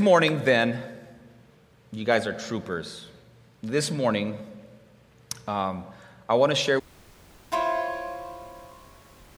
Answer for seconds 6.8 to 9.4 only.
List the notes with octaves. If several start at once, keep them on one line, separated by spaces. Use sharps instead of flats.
E4 F4 C5 C#5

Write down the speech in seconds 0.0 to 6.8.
morning, then, you guys are troopers. This morning, um, I want to share